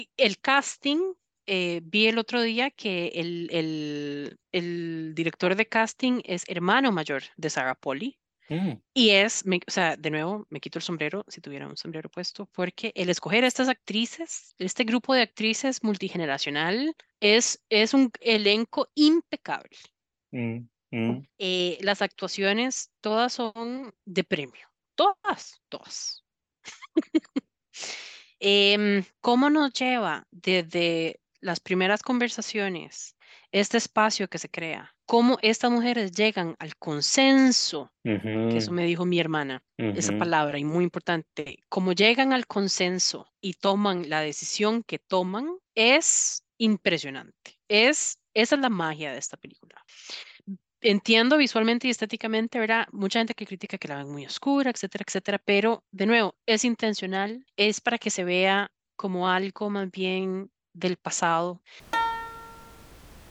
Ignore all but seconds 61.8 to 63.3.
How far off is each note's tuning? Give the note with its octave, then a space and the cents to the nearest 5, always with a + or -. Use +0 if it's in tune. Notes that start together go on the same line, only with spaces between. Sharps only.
A#4 -35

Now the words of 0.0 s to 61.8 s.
el casting, eh, vi el otro día que el, el, el director de casting es hermano mayor de Sarah Polly. Mm, Y es, me- o sea, de nuevo, me quito el sombrero, si tuviera un sombrero puesto, porque el escoger a estas actrices, este grupo de actrices multigeneracional, es, es un elenco impecable. mm, mm. Eh, las actuaciones, todas son de premio. Todas, todas. Em, ¿cómo nos lleva desde las primeras conversaciones este espacio que se crea, cómo estas mujeres llegan al consenso, que eso me dijo mi hermana, esa palabra y muy importante, cómo llegan al consenso y toman la decisión que toman, es impresionante. Es, esa es la magia de esta película entiendo visualmente y estéticamente, ¿verdad? Mucha gente que critica que la ven muy oscura, etcétera, etcétera, pero de nuevo, es intencional, es para que se vea como algo más bien del pasado,